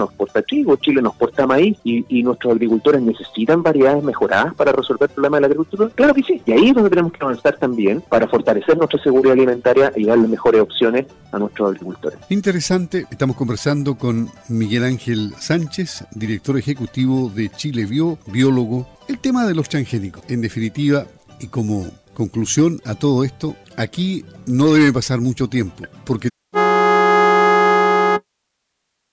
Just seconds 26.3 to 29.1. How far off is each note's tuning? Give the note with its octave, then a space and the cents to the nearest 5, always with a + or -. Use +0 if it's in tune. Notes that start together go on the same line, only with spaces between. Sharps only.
F#3 +0 F4 +0 G#4 +5